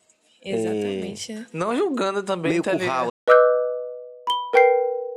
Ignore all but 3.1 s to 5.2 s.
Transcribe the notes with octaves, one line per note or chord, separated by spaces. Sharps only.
B4 D#5 D6 E6 F#6 G6
B5 G7
A#4 B4 G5 G6 C7